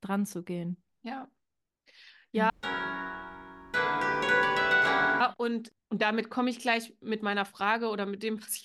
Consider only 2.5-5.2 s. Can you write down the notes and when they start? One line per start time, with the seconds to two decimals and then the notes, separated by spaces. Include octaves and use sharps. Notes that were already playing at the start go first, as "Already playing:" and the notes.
2.63 F#3 C#4 E4 A#4
3.74 D3 A#3 E4 B4
4.01 G4
4.22 C#5
4.29 B4
4.43 D5
4.56 E5
4.71 F#5
4.82 D3 G3 A#3 C#4 E4 G5